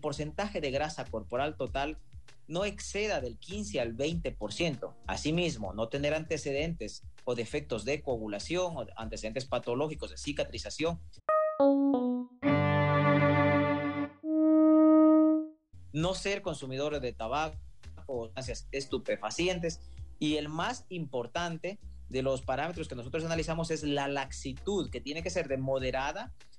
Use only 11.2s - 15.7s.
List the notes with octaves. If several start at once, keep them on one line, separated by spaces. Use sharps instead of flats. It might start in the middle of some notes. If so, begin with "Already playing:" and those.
D#5
C#4
B3
G2 D3 D4
D#4